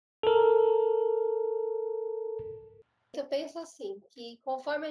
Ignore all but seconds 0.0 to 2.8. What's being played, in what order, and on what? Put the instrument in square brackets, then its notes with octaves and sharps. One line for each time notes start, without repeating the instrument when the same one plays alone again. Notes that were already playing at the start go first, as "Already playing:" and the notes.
[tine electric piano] A4 A#4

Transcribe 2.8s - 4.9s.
Eu penso assim, que conforme a